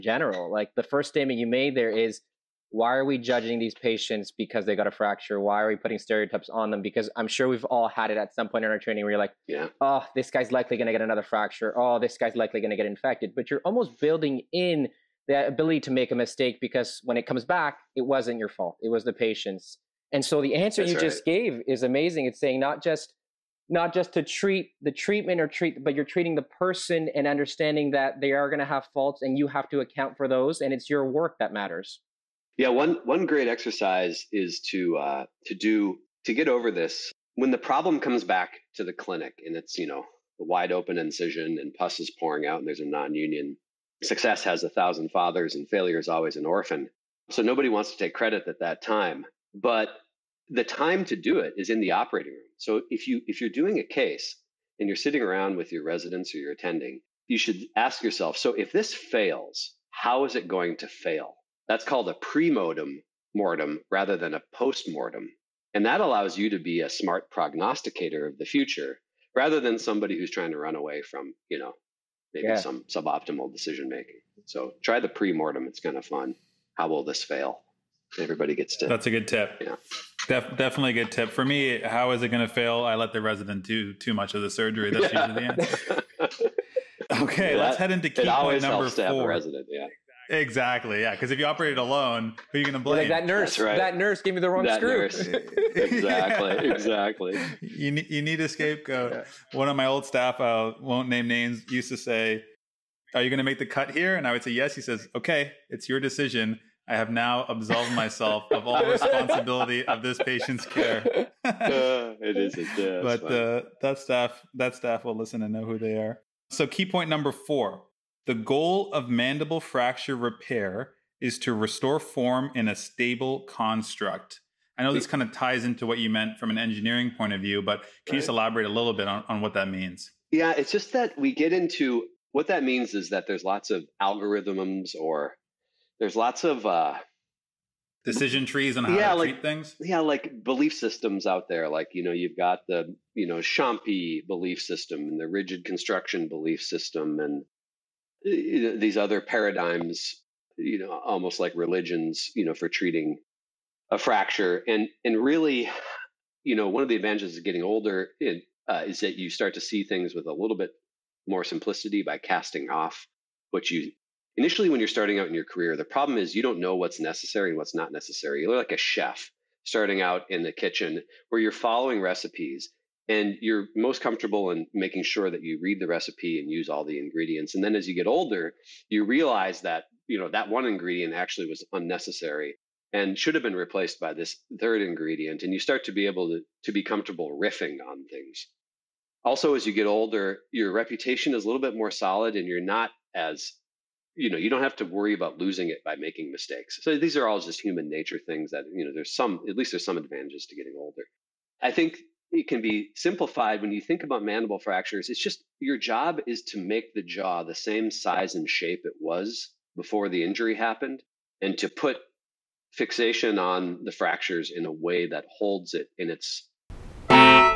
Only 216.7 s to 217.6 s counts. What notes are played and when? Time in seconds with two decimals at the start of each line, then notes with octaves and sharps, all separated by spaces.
217.10 C3 A3 C4 F#4 E5 A#5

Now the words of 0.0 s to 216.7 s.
general. Like the first statement you made there is why are we judging these patients because they got a fracture? Why are we putting stereotypes on them? Because I'm sure we've all had it at some point in our training where you're like, yeah. oh, this guy's likely going to get another fracture. Oh, this guy's likely going to get infected. But you're almost building in the ability to make a mistake because when it comes back, it wasn't your fault. It was the patient's. And so the answer That's you right. just gave is amazing. It's saying not just not just to treat the treatment or treat, but you're treating the person and understanding that they are going to have faults and you have to account for those. And it's your work that matters. Yeah, one one great exercise is to uh, to do to get over this when the problem comes back to the clinic and it's you know a wide open incision and pus is pouring out and there's a non-union. Success has a thousand fathers and failure is always an orphan. So nobody wants to take credit at that time, but the time to do it is in the operating room. So if you if you're doing a case and you're sitting around with your residents or you're attending, you should ask yourself, so if this fails, how is it going to fail? That's called a pre-mortem mortem rather than a post-mortem. And that allows you to be a smart prognosticator of the future rather than somebody who's trying to run away from, you know, maybe yeah. some suboptimal decision making. So try the pre-mortem. It's kind of fun. How will this fail? Everybody gets to. That's a good tip. Yeah. Def, definitely a good tip. For me, how is it going to fail? I let the resident do too much of the surgery. That's yeah. usually the answer. Okay, yeah, let's head into key point number four. resident, yeah. Exactly. Yeah. Because if you operated alone, who are you going to blame? Like that nurse. Right. That nurse gave me the wrong that screw. exactly. Exactly. You need, you need a scapegoat. Yeah. One of my old staff, I won't name names, used to say, "Are you going to make the cut here?" And I would say, "Yes." He says, "Okay, it's your decision." I have now absolved myself of all responsibility of this patient's care. uh, it is, yeah, but uh, that staff, that staff will listen and know who they are. So, key point number four: the goal of mandible fracture repair is to restore form in a stable construct. I know this kind of ties into what you meant from an engineering point of view, but can right. you just elaborate a little bit on, on what that means? Yeah, it's just that we get into what that means is that there's lots of algorithms or there's lots of uh, decision trees on how yeah, to like, treat things. Yeah, like belief systems out there. Like you know, you've got the you know Champy belief system and the rigid construction belief system, and these other paradigms, you know, almost like religions, you know, for treating a fracture. And and really, you know, one of the advantages of getting older in, uh, is that you start to see things with a little bit more simplicity by casting off what you initially when you're starting out in your career. The problem is you don't know what's necessary and what's not necessary. You're like a chef starting out in the kitchen where you're following recipes and you're most comfortable in making sure that you read the recipe and use all the ingredients. And then as you get older you realize that you know that one ingredient actually was unnecessary and should have been replaced by this third ingredient. And you start to be able to, to be comfortable riffing on things. Also as you get older your reputation is a little bit more solid and you're not as you know you don't have to worry about losing it by making mistakes. So these are all just human nature things that you know there's some at least there's some advantages to getting older. I think it can be simplified when you think about mandible fractures. It's just your job is to make the jaw the same size and shape it was before the injury happened and to put fixation on the fractures in a way that holds it in its